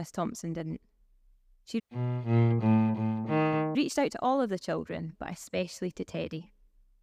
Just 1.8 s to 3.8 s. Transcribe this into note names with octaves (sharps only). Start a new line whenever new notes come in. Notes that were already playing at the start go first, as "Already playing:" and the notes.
B2
A#2
A2
A2
D#3